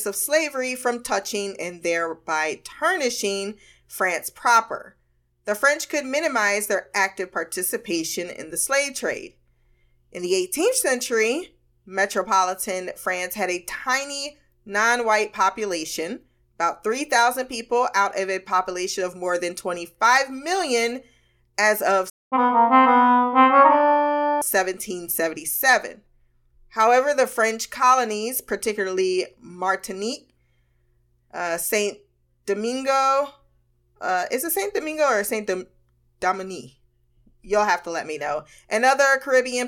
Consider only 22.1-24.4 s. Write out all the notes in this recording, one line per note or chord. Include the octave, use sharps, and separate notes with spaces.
C4
B3
A#3
C4
B3
C4
C#4
D#4
D4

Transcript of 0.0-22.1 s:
of slavery from touching and thereby tarnishing France proper. The French could minimize their active participation in the slave trade. In the 18th century, metropolitan France had a tiny non white population, about 3,000 people out of a population of more than 25 million as of